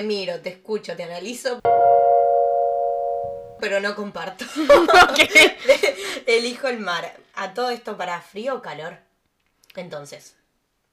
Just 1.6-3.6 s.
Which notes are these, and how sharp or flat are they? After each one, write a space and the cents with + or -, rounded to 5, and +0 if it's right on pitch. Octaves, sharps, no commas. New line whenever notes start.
A#4 +30 C#5 +15 F5 +0